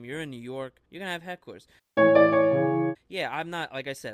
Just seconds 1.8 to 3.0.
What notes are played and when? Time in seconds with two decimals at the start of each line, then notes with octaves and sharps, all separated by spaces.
1.97 A2 E3 C#5
2.15 D5
2.32 C#5
2.51 C#3 E3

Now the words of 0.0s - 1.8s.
You're in New York. You're gonna have hecklers.